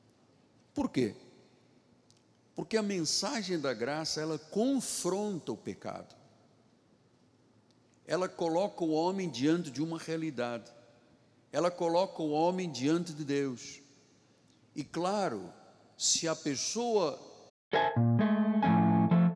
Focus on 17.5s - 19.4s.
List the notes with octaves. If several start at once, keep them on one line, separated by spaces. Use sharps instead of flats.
A4 A#4 C5 E5 G#5 A5
A#2
G#3 A3
A2 F3 A3 C#4 G#5
F3 A3 A4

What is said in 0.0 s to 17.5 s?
Por quê? Porque a mensagem da graça, ela confronta o pecado. Ela coloca o homem diante de uma realidade. Ela coloca o homem diante de Deus. E claro, se a pessoa